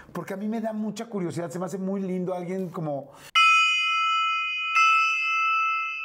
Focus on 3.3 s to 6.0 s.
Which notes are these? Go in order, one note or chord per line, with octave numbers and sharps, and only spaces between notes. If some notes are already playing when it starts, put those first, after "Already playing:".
E6 C7 D#7 F#7
E6 C7 E7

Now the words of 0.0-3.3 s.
porque a mí me da mucha curiosidad, se me hace muy lindo alguien como